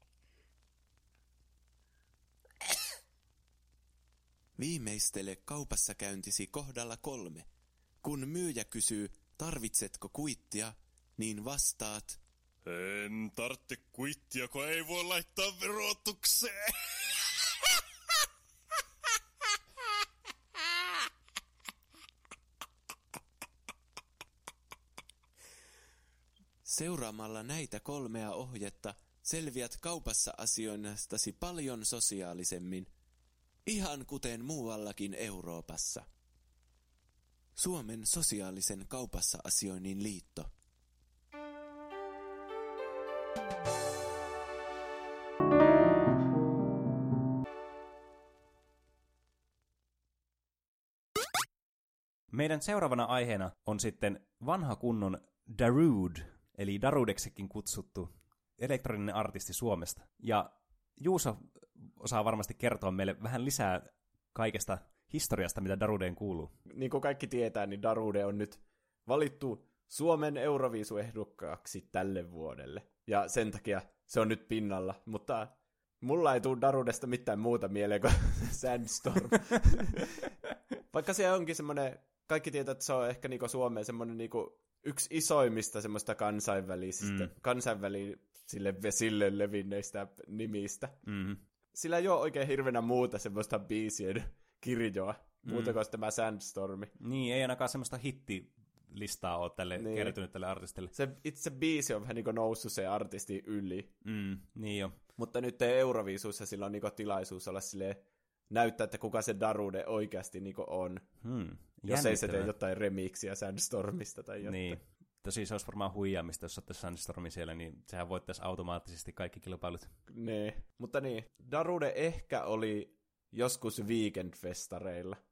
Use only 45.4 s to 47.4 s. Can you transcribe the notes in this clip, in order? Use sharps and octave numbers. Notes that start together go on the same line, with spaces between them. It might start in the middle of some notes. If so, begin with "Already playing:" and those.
Already playing: D3 F3 G#3 E4 F#4
D3 D4
D#4
E4
F3
C3
D#3
G3
C3
C3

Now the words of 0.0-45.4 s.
Viimeistele kaupassa käyntisi kohdalla kolme. Kun myyjä kysyy, tarvitsetko kuittia, niin vastaat, En tarvitse kuittia, kun ei voi laittaa verotukseen. Seuraamalla näitä kolmea ohjetta selviät kaupassa asioinnastasi paljon sosiaalisemmin, ihan kuten muuallakin Euroopassa. Suomen sosiaalisen kaupassa asioinnin liitto.